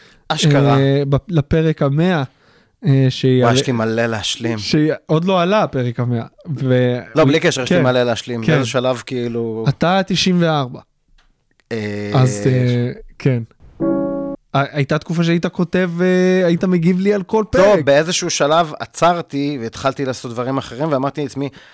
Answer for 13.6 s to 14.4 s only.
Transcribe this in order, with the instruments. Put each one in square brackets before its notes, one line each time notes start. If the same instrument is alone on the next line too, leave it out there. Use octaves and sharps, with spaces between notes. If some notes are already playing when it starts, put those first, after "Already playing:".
[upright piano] E3 G3 C#4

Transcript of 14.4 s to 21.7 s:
הייתה תקופה שהיית כותב, אה, היית מגיב לי על כל פרק. לא, באיזשהו שלב עצרתי והתחלתי לעשות דברים אחרים ואמרתי לעצמי,